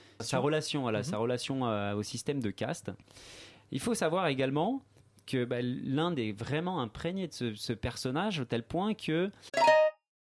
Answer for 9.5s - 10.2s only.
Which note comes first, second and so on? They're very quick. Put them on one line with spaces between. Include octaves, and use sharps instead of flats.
C#5 E5 A#5 G#5 D#5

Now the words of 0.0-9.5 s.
sa relation, voilà, sa relation euh, au système de caste. Il faut savoir également que bah, l'Inde est vraiment imprégnée de ce, ce personnage au tel point que